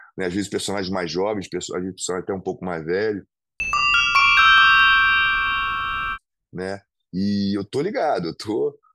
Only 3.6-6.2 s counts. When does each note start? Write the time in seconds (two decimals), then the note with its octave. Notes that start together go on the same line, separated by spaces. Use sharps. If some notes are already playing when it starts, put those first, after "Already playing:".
Already playing: E7
3.73 D6
3.94 F6
4.15 C#6 D7
4.37 E6 G6
4.58 D6
4.79 G6